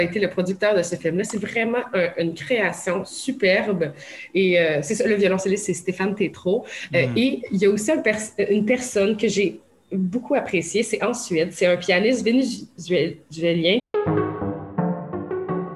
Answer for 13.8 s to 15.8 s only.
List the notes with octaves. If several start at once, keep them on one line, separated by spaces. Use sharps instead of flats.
G#4
G#2 D#3
F#4
G2
D3 F3
G2 F4
F#4
D3 F3 F#4